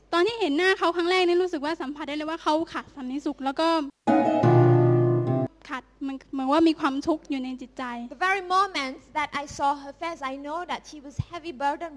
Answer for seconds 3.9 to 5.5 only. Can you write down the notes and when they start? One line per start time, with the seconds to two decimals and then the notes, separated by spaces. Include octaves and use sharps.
4.07 B3 C#4 D#4 F5 F#5 G#5
4.25 D#5 E5
4.43 B2 D#3 F3 D4 F4
5.27 C3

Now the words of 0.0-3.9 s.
ตอนที่เห็นหน้าเขาครั้งแรกนี่รู้สึกว่าสัมผัสได้เลยว่าเขาขาดสันนิสุข แล้วก็